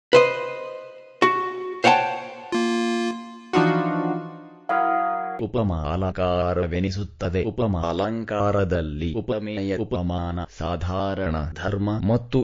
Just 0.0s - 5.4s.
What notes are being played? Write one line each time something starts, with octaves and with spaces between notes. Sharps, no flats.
B4 C5 D#5
F#4
C5 C#5 F#5 G5 A5
A#3 F4
E3 F3 D4 D#4 F4 F#4
F#3 E4 A#4 F5 D#6 F6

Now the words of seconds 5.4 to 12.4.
ಉಪಮಾಲಂಕಾರವೆನಿಸುತ್ತದೆ. ಉಪಮಾಲಂಕಾರದಲ್ಲಿ ಉಪಮೇಯ, ಉಪಮಾನ, ಸಾಧಾರಣ ಧರ್ಮ ಮತ್ತು